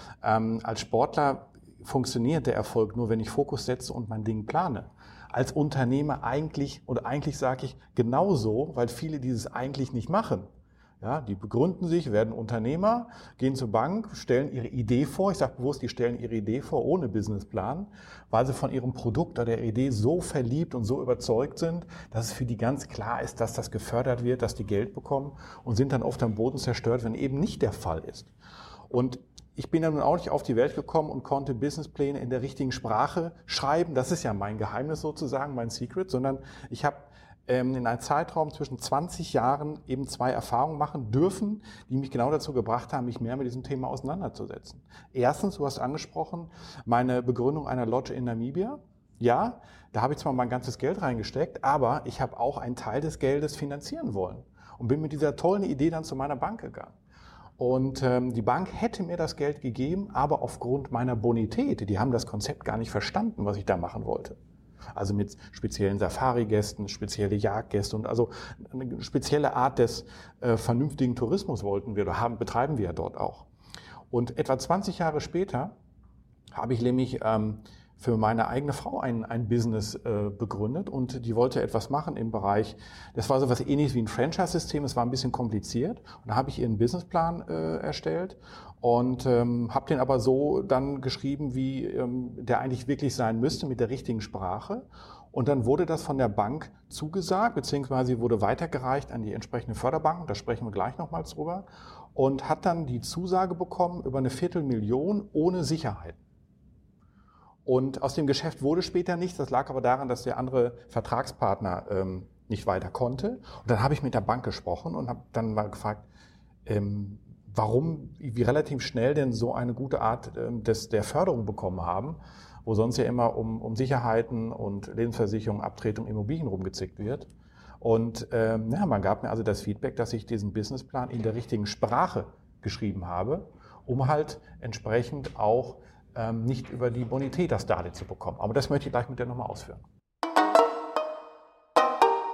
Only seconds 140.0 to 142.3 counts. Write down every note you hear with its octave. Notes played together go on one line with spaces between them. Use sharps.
E4
G#3 D#4 F#4
A#4 E5
D#5
B3 C4 D#5
G4 A#4 A#5